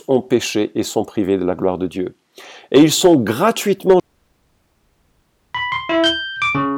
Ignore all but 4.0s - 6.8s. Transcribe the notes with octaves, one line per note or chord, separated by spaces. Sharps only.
B5
C6
E4
G6
D6
C#3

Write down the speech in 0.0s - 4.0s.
ont péché et sont privés de la gloire de Dieu. Et ils sont gratuitement